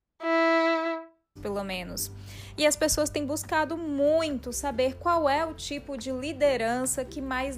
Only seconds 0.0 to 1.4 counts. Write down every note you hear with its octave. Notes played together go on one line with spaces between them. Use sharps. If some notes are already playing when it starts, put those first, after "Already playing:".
E4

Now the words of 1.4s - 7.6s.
pelo menos. E as pessoas têm buscado muito saber qual é o tipo de liderança que mais